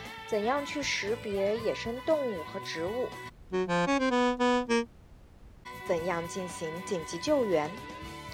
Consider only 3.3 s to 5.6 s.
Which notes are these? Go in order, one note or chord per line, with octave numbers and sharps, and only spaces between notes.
F#3
F3
C#4
C4
B3
B3
A#3